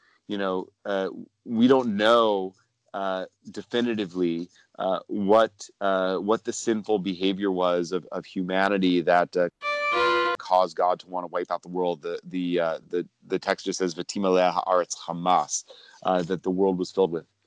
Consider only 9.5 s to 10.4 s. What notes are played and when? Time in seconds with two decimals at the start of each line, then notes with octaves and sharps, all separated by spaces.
9.62 D5
9.92 F4 B4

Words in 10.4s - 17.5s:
caused God to want to wipe out the world. The the uh, the the text just says uh, that the world was filled with